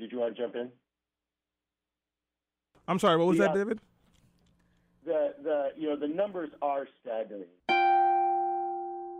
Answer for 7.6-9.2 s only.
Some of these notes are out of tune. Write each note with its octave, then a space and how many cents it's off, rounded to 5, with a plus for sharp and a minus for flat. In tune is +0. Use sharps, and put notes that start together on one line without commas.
F4 +10 G5 +0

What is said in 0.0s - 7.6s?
Did you want to jump in? I'm sorry. What was that, uh, David? The the you know the numbers are staggering.